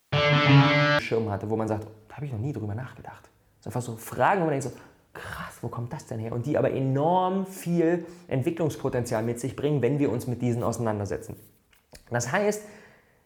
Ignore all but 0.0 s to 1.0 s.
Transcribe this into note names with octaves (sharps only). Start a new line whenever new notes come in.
D3
D3
C#3
D3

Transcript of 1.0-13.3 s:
Schirm hatte, wo man sagt, da habe ich noch nie drüber nachgedacht. Das ist einfach so Fragen, wo man denkt so, krass, wo kommt das denn her? Und die aber enorm viel Entwicklungspotenzial mit sich bringen, wenn wir uns mit diesen auseinandersetzen. Das heißt,